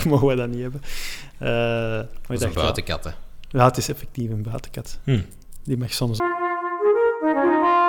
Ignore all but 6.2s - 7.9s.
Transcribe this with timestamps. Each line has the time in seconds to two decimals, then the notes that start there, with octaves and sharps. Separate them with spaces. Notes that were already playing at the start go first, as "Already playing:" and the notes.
Already playing: F4
6.79 G#4
6.93 A#4
7.20 D#4
7.33 C#4
7.42 F4
7.46 D#4
7.60 F4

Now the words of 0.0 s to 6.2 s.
mogen we dat niet hebben. Eh, maar ik Dat is een buitenkat, hè? Ja, het is effectief een buitenkat. Hm. Die mag soms